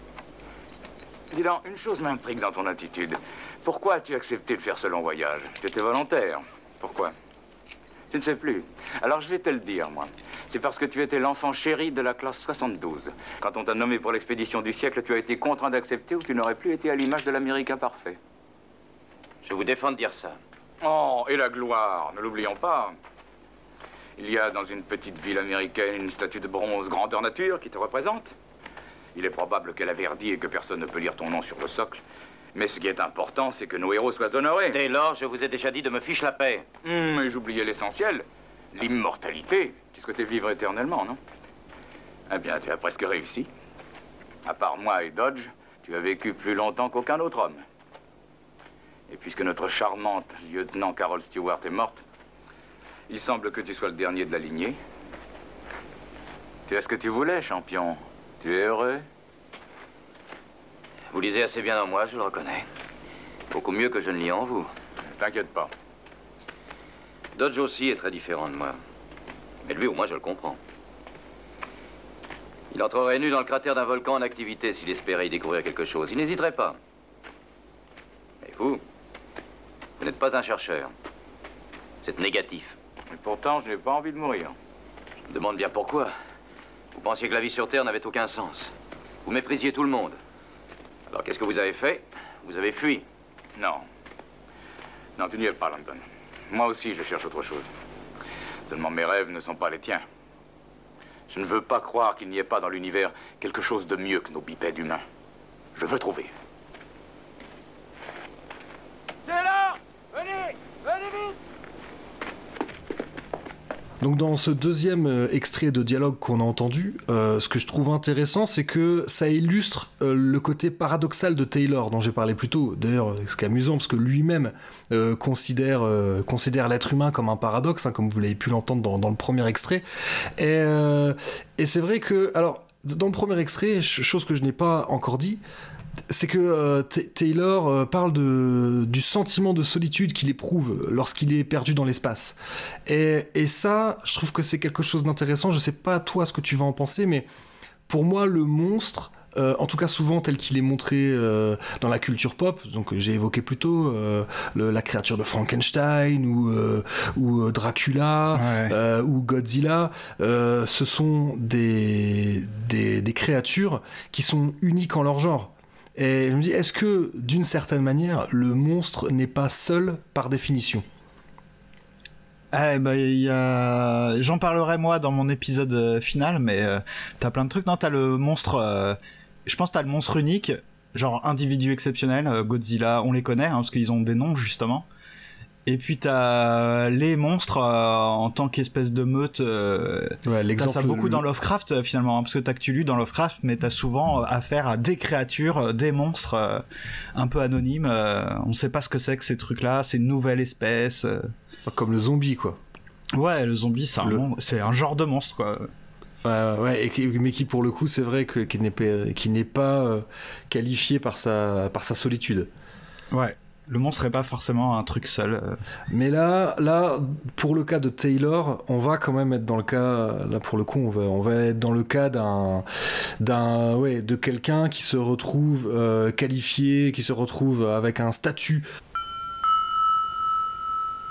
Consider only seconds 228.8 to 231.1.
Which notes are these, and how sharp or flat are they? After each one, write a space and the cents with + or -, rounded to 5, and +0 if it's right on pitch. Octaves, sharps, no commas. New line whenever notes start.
E6 +45
E6 -15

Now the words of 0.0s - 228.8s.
Dis donc, une chose m'intrigue dans ton attitude. Pourquoi as-tu accepté de faire ce long voyage? Tu étais volontaire. Pourquoi? Tu ne sais plus. Alors je vais te le dire, moi. C'est parce que tu étais l'enfant chéri de la classe 72. Quand on t'a nommé pour l'expédition du siècle, tu as été contraint d'accepter ou tu n'aurais plus été à l'image de l'Américain parfait. Je vous défends de dire ça. Oh, et la gloire, ne l'oublions pas. Il y a dans une petite ville américaine une statue de bronze grandeur nature qui te représente. Il est probable qu'elle a verdi et que personne ne peut lire ton nom sur le socle. Mais ce qui est important, c'est que nos héros soient honorés. Taylor, je vous ai déjà dit de me fiche la paix. Hum, mais j'oubliais l'essentiel. L'immortalité. Tu souhaitais vivre éternellement, non? Eh bien, tu as presque réussi. À part moi et Dodge, tu as vécu plus longtemps qu'aucun autre homme. Et puisque notre charmante lieutenant Carol Stewart est morte, il semble que tu sois le dernier de la lignée. Tu as ce que tu voulais, champion. Tu es heureux Vous lisez assez bien en moi, je le reconnais. Beaucoup mieux que je ne lis en vous. T'inquiète pas. Dodge aussi est très différent de moi. Mais lui, au moins, je le comprends. Il entrerait nu dans le cratère d'un volcan en activité s'il espérait y découvrir quelque chose. Il n'hésiterait pas. Et vous Vous n'êtes pas un chercheur. Vous êtes négatif. Et pourtant, je n'ai pas envie de mourir. Je me demande bien pourquoi. Vous pensiez que la vie sur Terre n'avait aucun sens. Vous méprisiez tout le monde. Alors qu'est-ce que vous avez fait? Vous avez fui? Non. Non, tu n'y es pas, London. Moi aussi, je cherche autre chose. Seulement mes rêves ne sont pas les tiens. Je ne veux pas croire qu'il n'y ait pas dans l'univers quelque chose de mieux que nos bipèdes humains. Je veux trouver. C'est là Venez Venez vite Donc dans ce deuxième euh, extrait de dialogue qu'on a entendu, euh, ce que je trouve intéressant, c'est que ça illustre euh, le côté paradoxal de Taylor dont j'ai parlé plus tôt. D'ailleurs, ce qui est amusant, parce que lui-même considère, considère l'être humain comme un paradoxe, hein, comme vous l'avez pu l'entendre dans, dans le premier extrait. Et, et c'est vrai que, alors, dans le premier extrait, ch- chose que je n'ai pas encore dit, c'est que euh, Ta- Taylor euh, parle de, du sentiment de solitude qu'il éprouve lorsqu'il est perdu dans l'espace. Et, et ça, je trouve que c'est quelque chose d'intéressant. Je sais pas toi ce que tu vas en penser, mais pour moi, le monstre, euh, en tout cas souvent tel qu'il est montré euh, dans la culture pop, donc j'ai évoqué plus tôt euh, le- la créature de Frankenstein ou, ou Dracula Ouais. ou Godzilla, ce sont des, des, des créatures qui sont uniques en leur genre. Et je me dis, est-ce que d'une certaine manière, le monstre n'est pas seul par définition? Ah, bah, y. J'en parlerai moi dans mon épisode euh, final, mais euh, t'as plein de trucs. Non, t'as le monstre. euh, Je pense t'as le monstre unique, genre individu exceptionnel, Godzilla, on les connaît, hein, parce qu'ils ont des noms justement. Et puis t'as les monstres euh, en tant qu'espèce de meute. Euh... Ouais, T'as ça beaucoup dans Lovecraft euh, finalement, hein, parce que t'as Cthulhu dans Lovecraft, mais t'as souvent euh, affaire à des créatures, des monstres un peu anonymes. on sait pas ce que c'est que ces trucs-là, c'est une nouvelle espèce. Comme le zombie, quoi. Ouais, le zombie, c'est un, Le- mon- c'est un genre de monstre, quoi. Ouais, et mais qui pour le coup, c'est vrai que qui n'est pas, qui n'est pas qualifié par sa par sa solitude. Ouais. Le monstre est pas forcément un truc seul. euh. Mais là, là, pour le cas de Taylor, on va quand même être dans le cas, là pour le coup, on va, on va être dans le cas d'un, d'un, ouais, de quelqu'un qui se retrouve euh, qualifié, qui se retrouve avec un statut